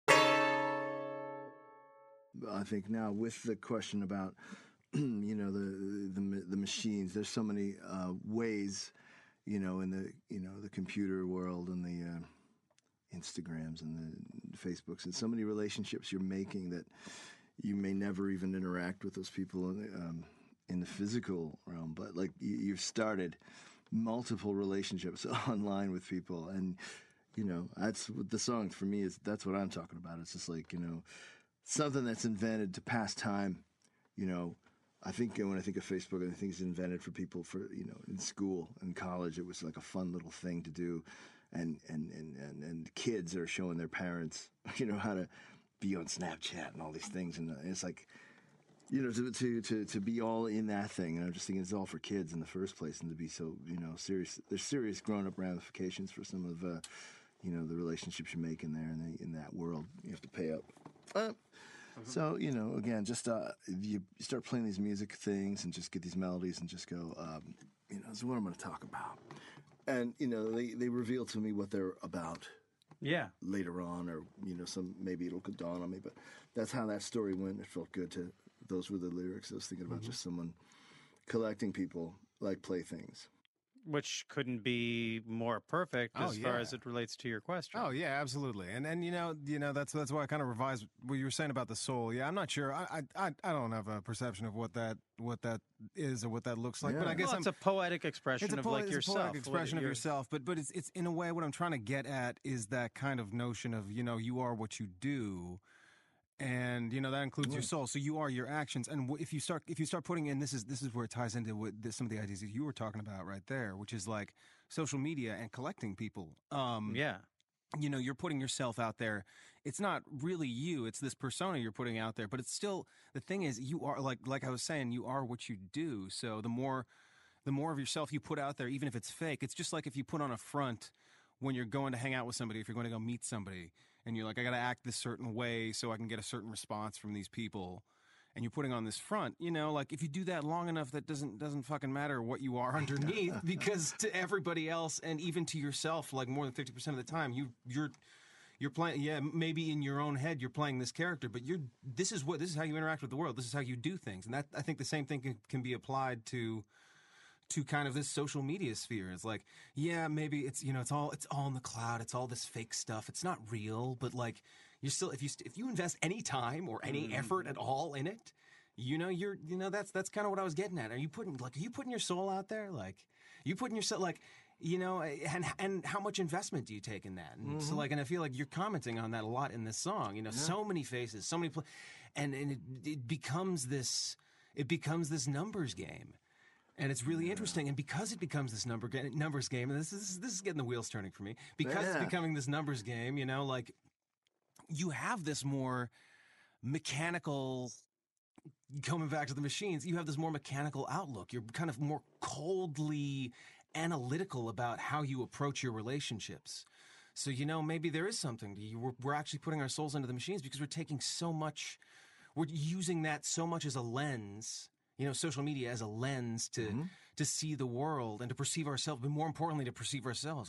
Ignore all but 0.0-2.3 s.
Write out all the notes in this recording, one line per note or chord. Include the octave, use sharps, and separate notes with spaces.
C#3 D#4 A4 C#5